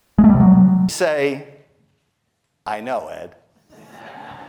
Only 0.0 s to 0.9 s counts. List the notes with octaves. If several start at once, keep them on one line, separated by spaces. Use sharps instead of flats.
G#3
A3
G3
C3
F#3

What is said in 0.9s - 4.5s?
say, I know, Ed.